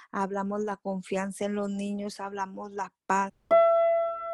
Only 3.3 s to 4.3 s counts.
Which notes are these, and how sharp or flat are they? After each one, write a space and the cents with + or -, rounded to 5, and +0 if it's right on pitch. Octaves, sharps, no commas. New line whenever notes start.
E5 +30